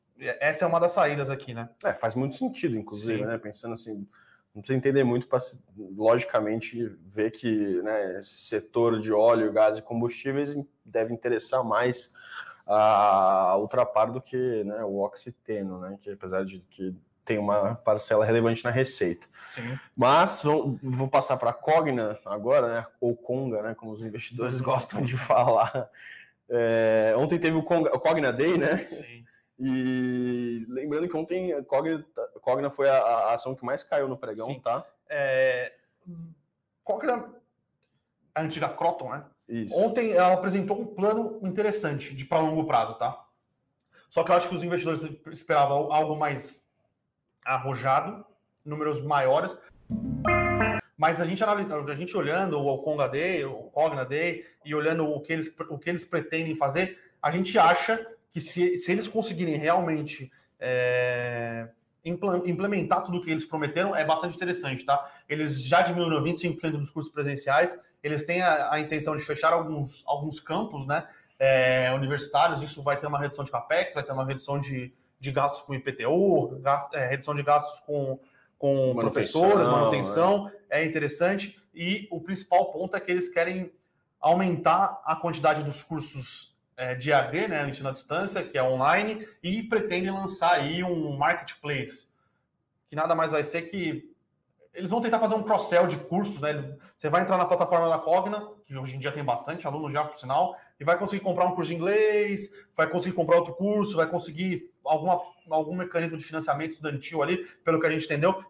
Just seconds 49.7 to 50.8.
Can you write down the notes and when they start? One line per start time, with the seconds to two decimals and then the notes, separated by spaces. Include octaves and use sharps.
49.90 D#1 G3 A3
50.04 D2 C4
50.25 C#2 G#2 F4 D#5
50.60 A3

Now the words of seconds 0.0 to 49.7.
essa é uma das saídas aqui, né? É, faz muito sentido, inclusive, Sim. né? Pensando assim, não precisa entender muito para, logicamente, ver que né, esse setor de óleo, gás e combustíveis deve interessar mais a Ultrapar do que né, o Oxiteno, né? Que apesar de que tem uma parcela relevante na receita. Sim. Mas vou, vou passar para a Cogna agora, né? Ou Conga, né? Como os investidores gostam de falar. É, ontem teve o, Conga, o Cogna Day, né? Sim. E lembrando que ontem a Cogna, Cogna foi a, a, ação que mais caiu no pregão, Sim. tá? É, Cogna, a antiga Croton, né? Isso. Ontem ela apresentou um plano interessante de para longo prazo, tá? Só que eu acho que os investidores esperavam algo mais arrojado, números maiores,